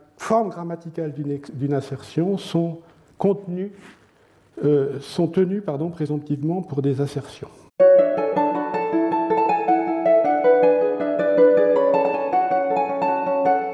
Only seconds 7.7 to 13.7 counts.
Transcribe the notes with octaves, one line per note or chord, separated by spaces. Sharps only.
F#4 C#5
D4 E5
A4 G#5
D4 A5
F#4 B5
A4 A5
E4
E4 A5
A4
A5
A4 G#5
E4 F#5
E4
A4 E5
D4 F#5
B4
D4 G#5
G#4
D4 E5
B4 D5
D4 B4
G#4 D5
C#4 B5
A4 A5
A5
C#4 G#5
F#4 F#5
C#4 F#5
A4
G#5
C#4
A5
F#4
C#4
A4 F#5